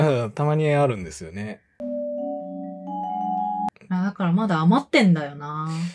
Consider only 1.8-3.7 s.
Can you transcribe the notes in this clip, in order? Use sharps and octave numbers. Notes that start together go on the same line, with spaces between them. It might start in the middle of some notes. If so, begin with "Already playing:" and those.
Already playing: G#3 B3 D5
G#3
C#4 F#5
F#3
F#3
D4 G#5
F#5
G#3
F#5
G#3 G#5